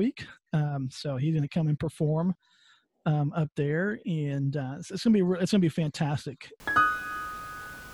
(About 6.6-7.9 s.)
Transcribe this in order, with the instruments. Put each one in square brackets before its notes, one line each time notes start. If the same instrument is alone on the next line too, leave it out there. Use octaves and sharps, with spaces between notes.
[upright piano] G#6
D#6 F#6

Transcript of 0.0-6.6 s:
week. Um, so he's going to come and perform um, up there, and uh, it's, it's, gonna be it's gonna be fantastic.